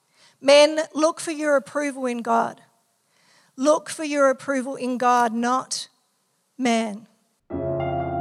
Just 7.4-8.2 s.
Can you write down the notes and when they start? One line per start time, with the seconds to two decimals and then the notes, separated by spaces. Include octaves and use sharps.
7.50 F2 C#3 F3 E5
7.80 F5
8.00 F5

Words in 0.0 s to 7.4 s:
Men, look for your approval in God. Look for your approval in God, not man,